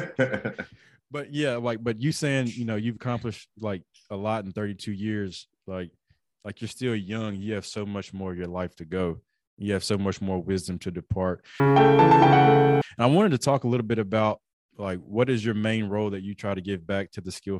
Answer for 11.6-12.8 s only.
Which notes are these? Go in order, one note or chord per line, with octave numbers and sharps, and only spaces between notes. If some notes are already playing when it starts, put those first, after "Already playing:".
Already playing: C#3
A3 G5
E3 A5
A5
C#3 G5
F#5
A3